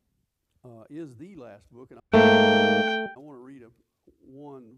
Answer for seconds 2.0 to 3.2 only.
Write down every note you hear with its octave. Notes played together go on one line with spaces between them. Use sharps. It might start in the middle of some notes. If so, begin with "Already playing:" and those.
G#2 A3 A#3 G5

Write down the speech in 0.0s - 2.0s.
uh, is the last book, and